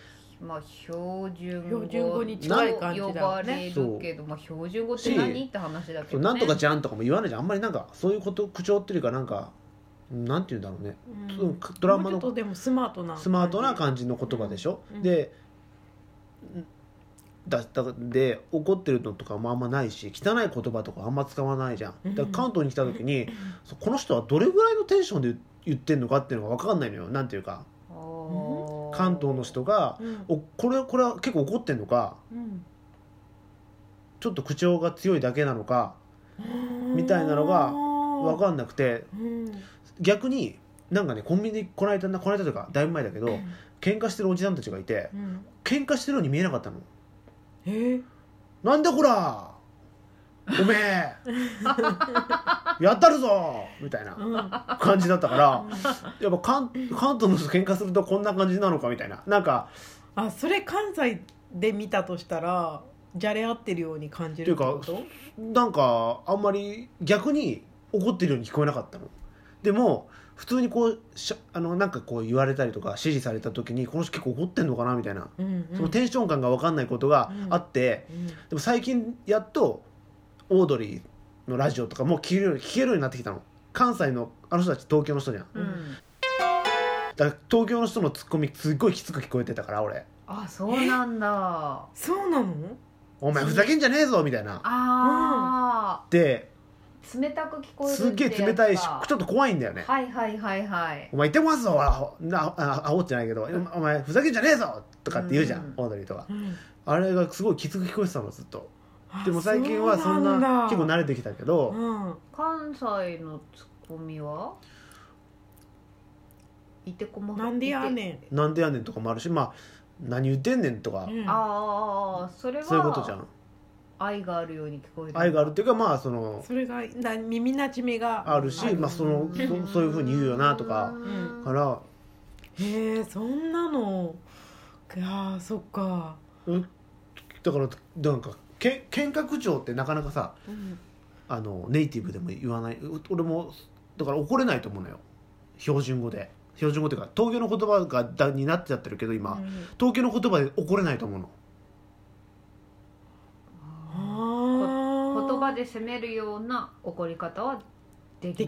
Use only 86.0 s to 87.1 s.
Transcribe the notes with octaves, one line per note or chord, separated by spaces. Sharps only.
C5
F#4 F5 D6
A4 B4 G#5 A6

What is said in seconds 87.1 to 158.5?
だから東京の人のツッコミすっごいきつく聞こえてたから俺。あそうなんだ。そうなの「お前ふざけんじゃねえぞ」みたいな。あでー冷たく聞こえるすっげえ冷たいしちょっと怖いんだよね。はいはいはいはい。お前言ってますぞ。アホなあアホってないけど。お前ふざけんじゃねえぞ。とかって言うじゃん、うん。オードリーとかうん。あれがすごいきつく聞こえてたのずっと。あでも最近はそんな結構慣れてきたけど、うん。関西のツッコミは？いてこまなんでやねん。なんでやねんとかもあるしまあ何言ってんねんとか、うん。ああそれはそういうことじゃん愛があるように聞こえる愛があるっていうかまあそのそれがな耳なじみがあるし、まあ、そのそそういうふうに言うよなとかうんからへえそんなの。いやーそっか。うんだからなんかけ喧嘩口調ってなかなかさうん。あのネイティブでも言わない。う俺もだから怒れないと思うのよ。標準語で。標準語っていうか東京の言葉がだになっちゃってるけど今、うん。東京の言葉で怒れないと思うのあ葉で責めるような怒り方はできない。